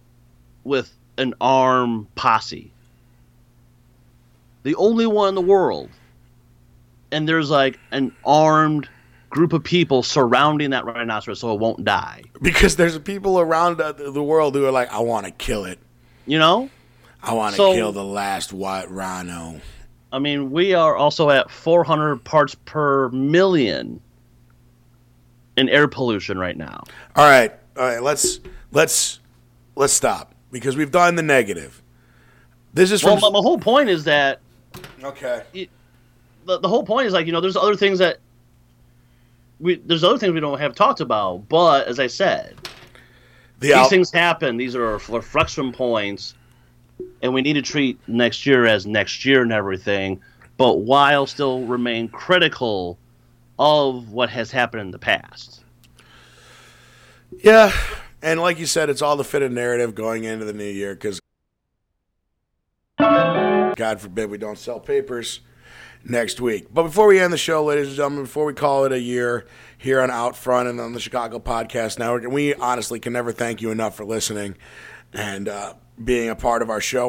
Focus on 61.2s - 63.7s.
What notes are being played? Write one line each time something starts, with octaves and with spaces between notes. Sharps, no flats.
D4 E5 C#6
E3 C5
G#3 F#4 D5